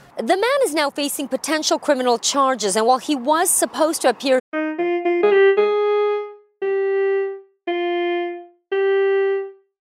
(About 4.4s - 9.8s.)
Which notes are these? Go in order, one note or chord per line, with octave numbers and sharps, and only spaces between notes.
D#4
F4
F4
G#4
G4
G#4
G4
F4
G4